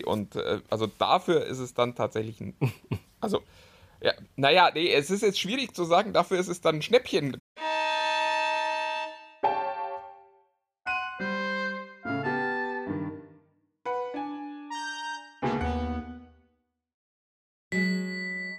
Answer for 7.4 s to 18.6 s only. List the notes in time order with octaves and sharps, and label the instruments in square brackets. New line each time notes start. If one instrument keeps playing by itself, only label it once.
[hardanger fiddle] D#4 A5
[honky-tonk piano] G4 C#5 F5 G5 A5
[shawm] F#5 [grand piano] C6 D#7
[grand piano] G3 [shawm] C5
[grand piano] A2 C#3 [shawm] F5
[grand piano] B3 G4 [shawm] A5
[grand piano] G2 D#3
[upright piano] B4 F#5
D4 G#5
[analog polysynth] A#5 G6
[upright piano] D2 G#2 B2 [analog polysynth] A#3 B3
[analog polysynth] D#2 B3 [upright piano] F#5
[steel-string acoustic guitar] F#3 G#3 [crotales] B6